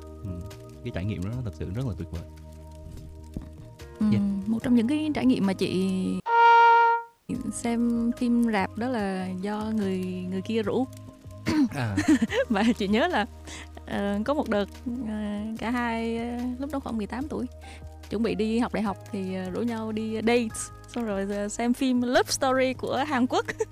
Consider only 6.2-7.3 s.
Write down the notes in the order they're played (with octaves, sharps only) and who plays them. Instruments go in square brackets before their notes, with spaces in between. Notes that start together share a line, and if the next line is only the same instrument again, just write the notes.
[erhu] A#4